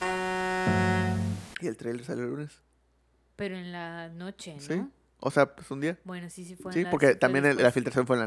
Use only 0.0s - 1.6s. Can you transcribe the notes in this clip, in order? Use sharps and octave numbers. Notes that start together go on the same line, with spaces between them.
F#3
G2 F3 A3